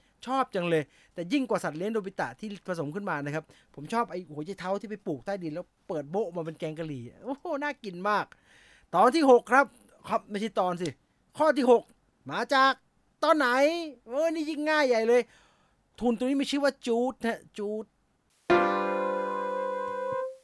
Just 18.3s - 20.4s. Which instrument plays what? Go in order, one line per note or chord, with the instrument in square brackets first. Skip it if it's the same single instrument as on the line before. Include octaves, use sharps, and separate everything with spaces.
[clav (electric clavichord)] G3 D4 [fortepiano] F4 [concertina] B4 [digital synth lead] C5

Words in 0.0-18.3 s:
ชอบจังเลยแต่ยิ่งกว่าสัตว์เลี้ยงโดบิตะที่ผสมขึ้นมานะครับผมชอบไอ้หัวใจเท้าที่ไปปลูกใต้ดินแล้วเปิดโบะมาเป็นแกงกะหรี่โอ้โหน่ากินมาก ตอนที่ 6 ครับ ครับไม่ใช่ตอนสิข้อที่ 6 มาจาก ตอนไหนเออนี่ยิ่งง่ายใหญ่เลยทุนตัวนี้มีชื่อว่าจูดนะจูด